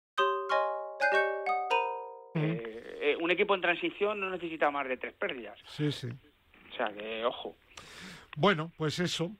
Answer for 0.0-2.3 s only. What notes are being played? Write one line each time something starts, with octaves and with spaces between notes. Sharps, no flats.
G4 C#5 C6 D#6 G6
C#5 D#5 G#5 C6 C#6 F6
C#5 D5 G#5 F#6 G6 C7
G4 D#5 C#6 G6 C#7
F#5 D#6
A#4 C5 A#5 B5 D#7